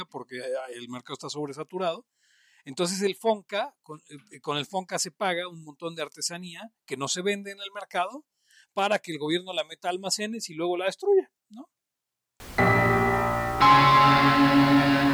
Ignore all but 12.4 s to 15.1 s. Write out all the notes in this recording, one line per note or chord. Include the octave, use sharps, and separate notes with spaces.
A#1 G4 B6
C#3 G#5 C6 E6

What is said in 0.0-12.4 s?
porque eh, el mercado está sobresaturado. Entonces el FONCA, con, eh, con el FONCA se paga un montón de artesanía que no se vende en el mercado para que el gobierno la meta a almacenes y luego la destruya, ¿no?